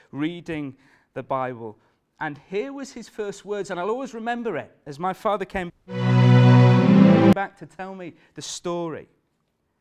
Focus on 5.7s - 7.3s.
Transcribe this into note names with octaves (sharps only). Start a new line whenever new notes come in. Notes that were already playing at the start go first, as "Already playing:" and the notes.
B2 F#3 B4
B4
A2 E3 G3 C4